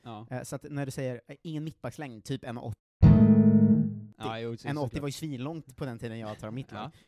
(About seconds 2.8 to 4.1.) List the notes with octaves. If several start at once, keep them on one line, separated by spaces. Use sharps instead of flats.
A2 D#3 G#3 A3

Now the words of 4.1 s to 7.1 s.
Ja, jo, så- 1,80 såklart. var ju svinlångt på den tiden jag tar mitt lag.